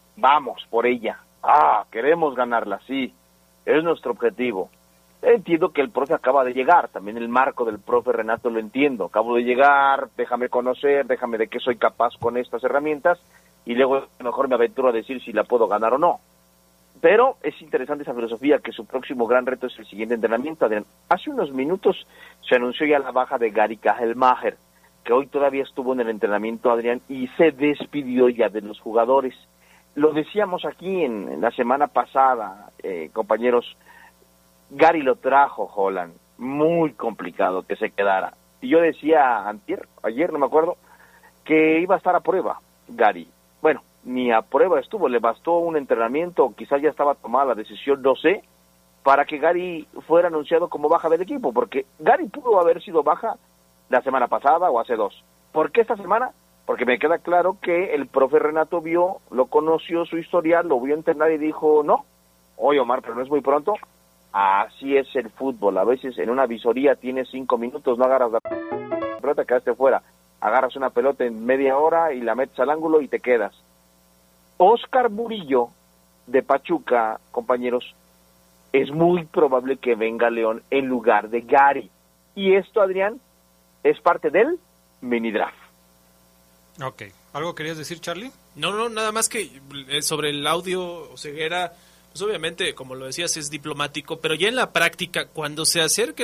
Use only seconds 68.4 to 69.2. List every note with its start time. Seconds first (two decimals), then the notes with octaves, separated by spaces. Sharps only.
68.45 E5
68.51 E4 D5
68.71 B2 G#4
68.91 E4 E5
69.02 C#5